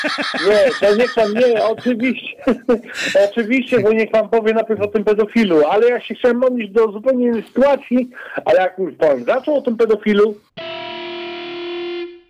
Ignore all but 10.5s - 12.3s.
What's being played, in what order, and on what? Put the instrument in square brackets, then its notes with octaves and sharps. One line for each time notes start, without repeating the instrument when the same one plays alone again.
[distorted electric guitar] F4 E5